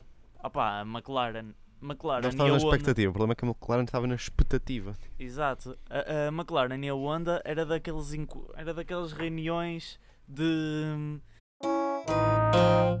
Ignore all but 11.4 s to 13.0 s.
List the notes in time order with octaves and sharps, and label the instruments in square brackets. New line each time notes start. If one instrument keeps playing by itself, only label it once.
[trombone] C#4 [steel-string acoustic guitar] E4
[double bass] A1 [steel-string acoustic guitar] D#3 B4 [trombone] D#4
[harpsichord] F3 [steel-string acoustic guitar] C5 G5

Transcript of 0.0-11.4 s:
opá, a McLaren, McLaren Não estava na Honda, expectativa. O problema é que a McLaren estava na expectativa. exato, a, a McLaren e a Honda era daqueles era daquelas reuniões de,